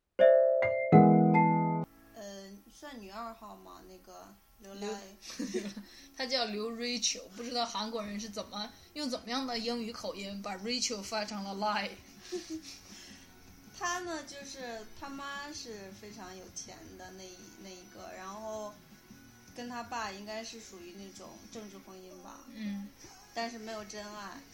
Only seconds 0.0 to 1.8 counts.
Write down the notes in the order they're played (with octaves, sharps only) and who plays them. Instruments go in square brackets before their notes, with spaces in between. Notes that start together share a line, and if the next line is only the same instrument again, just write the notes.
[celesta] C5 D5 E5
[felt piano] C7
[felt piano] E3 G#3 B3 [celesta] A#4 F#5
[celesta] A5 C7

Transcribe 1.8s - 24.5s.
呃，算女二号嘛，那个刘刘 他，叫刘 Rachel，不知道韩国人是怎么用怎么样的英语口音把 Rachel 发成了 lie。他呢就是他妈是非常有钱的那一那一个，然后跟他爸应该是属于那种政治婚姻吧，嗯，但是没有真爱。